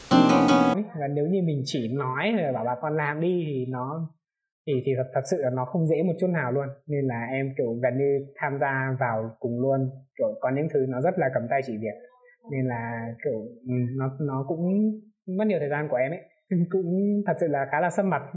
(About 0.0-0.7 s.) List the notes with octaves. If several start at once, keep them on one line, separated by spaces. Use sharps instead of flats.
C3 F3 A#3 C4 D4 D#4
B3 C#4
B3 C#4